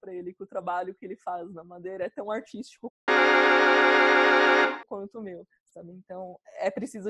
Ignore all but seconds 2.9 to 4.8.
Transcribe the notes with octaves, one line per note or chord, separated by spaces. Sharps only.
C4 D4 F#4 G#4 F5 A#5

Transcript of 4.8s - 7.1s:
quanto o meu sabe? Então, é preciso